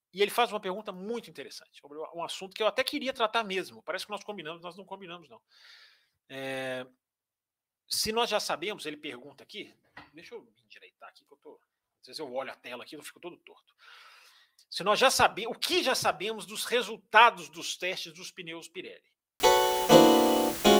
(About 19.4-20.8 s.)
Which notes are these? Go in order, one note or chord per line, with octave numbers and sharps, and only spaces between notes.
F#4 A4 B4 C#5
A#3 B3 D4 E4 F#4 C5
G#3 C#4 F4 F#4